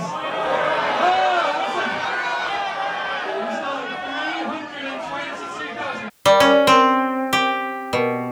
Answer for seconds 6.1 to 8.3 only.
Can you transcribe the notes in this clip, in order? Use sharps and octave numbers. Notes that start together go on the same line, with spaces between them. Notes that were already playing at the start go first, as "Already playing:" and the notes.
G3
C#4
C4
G4
B2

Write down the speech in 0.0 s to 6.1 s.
Oh, that's a- He's 322,000.